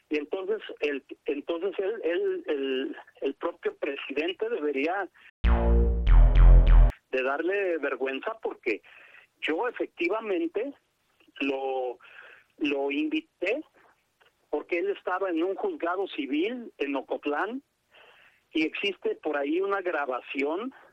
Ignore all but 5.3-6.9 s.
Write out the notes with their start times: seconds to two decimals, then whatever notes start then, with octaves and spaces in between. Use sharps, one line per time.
5.44 A#1
6.07 E1
6.35 F1
6.67 E1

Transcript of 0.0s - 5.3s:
Y entonces el entonces él, él el, el propio presidente debería